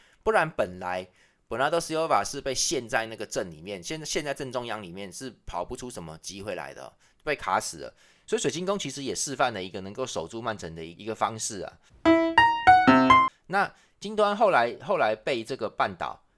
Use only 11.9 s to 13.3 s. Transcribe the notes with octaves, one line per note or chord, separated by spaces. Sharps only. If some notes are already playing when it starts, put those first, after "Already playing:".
E4
A#5
F#5
C3
C6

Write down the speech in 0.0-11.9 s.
不然本来本拉多西欧瓦是被陷在那个阵里面，现在陷在正中央里面是跑不出什么机会来的，被卡死了。所以水晶宫其实也示范了一个能够守住曼城的一个方式啊。